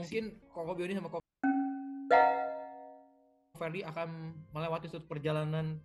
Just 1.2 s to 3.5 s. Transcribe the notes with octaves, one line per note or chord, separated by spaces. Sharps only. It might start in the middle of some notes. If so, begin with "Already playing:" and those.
C#4
B4 D#5 F5 F#5 A#5